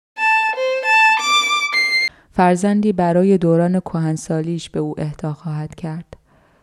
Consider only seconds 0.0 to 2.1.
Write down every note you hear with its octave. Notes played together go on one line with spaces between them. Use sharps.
A5
C5
A5
D6
C7